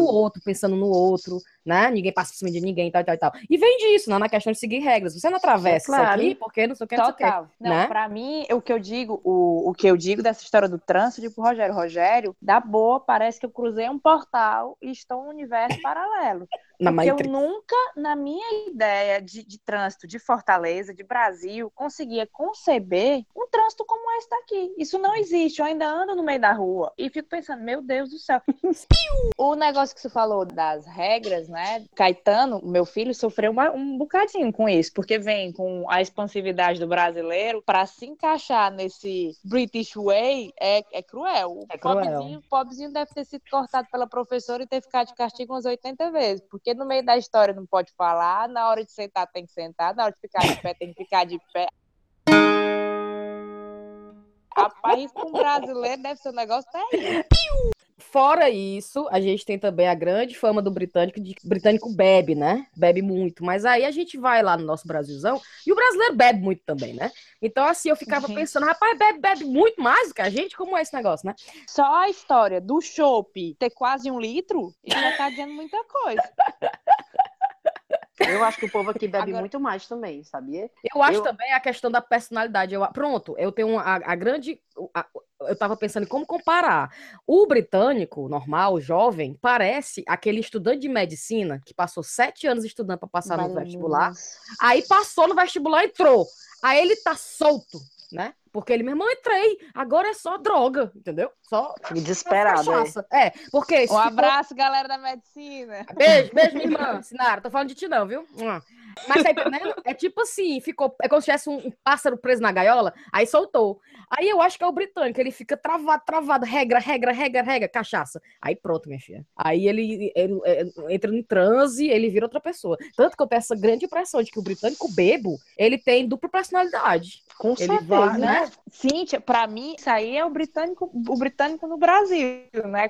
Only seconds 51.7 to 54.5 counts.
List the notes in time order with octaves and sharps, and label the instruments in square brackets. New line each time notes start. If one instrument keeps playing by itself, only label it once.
[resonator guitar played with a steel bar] G#3 D#4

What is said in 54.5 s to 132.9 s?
Rapaz, com um brasileiro deve ser um negócio terrível. Fora isso, a gente tem também a grande fama do britânico, de que o britânico bebe, né? Bebe muito. Mas aí a gente vai lá no nosso Brasilzão e o brasileiro bebe muito também, né? Então, assim, eu ficava Uhum. pensando, rapaz, bebe, bebe muito mais do que a gente? Como é esse negócio, né? Só a história do chopp ter quase um litro, isso já tá dizendo muita coisa. Eu acho que o povo aqui bebe Agora- muito mais também, sabia? Eu acho Eu- também a questão da personalidade. Eu, pronto, eu tenho uma- a, a grande. a- eu tava pensando em como comparar. O britânico, normal, jovem, parece aquele estudante de medicina que passou sete anos estudando para passar no Valeu, vestibular. Deus. Aí passou no vestibular, entrou. Aí ele tá solto, né? Porque ele, meu irmão, entrei. Agora é só droga, entendeu? Só Fico desesperado. é. É, porque. Um for- abraço, galera da medicina. Beijo, beijo, minha irmã. Sinara, tô falando de ti não, viu? Mas tá entendendo? É tipo assim, ficou. É como se tivesse um, um pássaro preso na gaiola, aí soltou. Aí eu acho que é o britânico, ele fica travado, travado, regra, regra, regra, regra, cachaça. Aí pronto, minha filha. Aí ele, ele, ele entra em transe, ele vira outra pessoa. Tanto que eu tenho essa grande impressão de que o britânico bebo, ele tem dupla personalidade. Com Ele certeza. vai, né? Né? Cíntia, pra mim, isso aí é o britânico, o britânico no Brasil, né?